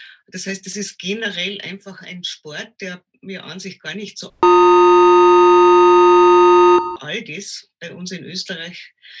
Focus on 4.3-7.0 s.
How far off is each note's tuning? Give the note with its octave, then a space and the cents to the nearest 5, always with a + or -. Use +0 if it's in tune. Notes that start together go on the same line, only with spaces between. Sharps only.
F4 +20 A#5 -35 D#6 +0